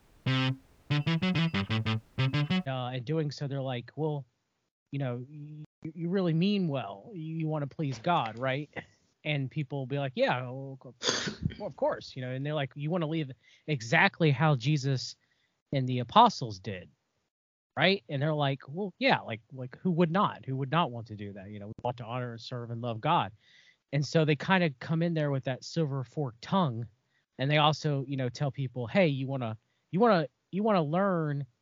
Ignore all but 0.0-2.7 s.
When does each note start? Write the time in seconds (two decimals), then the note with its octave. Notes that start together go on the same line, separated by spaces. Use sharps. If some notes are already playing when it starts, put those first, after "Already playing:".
0.27 C3
0.91 D3
1.07 E3
1.23 F#3
1.35 D3
1.38 E3
1.54 G2
1.70 A2
1.86 A2
2.19 C3
2.34 D3
2.50 F#3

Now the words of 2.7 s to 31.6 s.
uh, in doing so, they're like, well, you know, you, you really mean well. You, you want to please God, right? And people be like, yeah, well, of course, you know. And they're like, you want to live exactly how Jesus and the apostles did, right? And they're like, well, yeah, like like who would not? Who would not want to do that? You know, we want to honor, and serve, and love God. And so they kind of come in there with that silver forked tongue, and they also, you know, tell people, hey, you wanna you wanna you wanna learn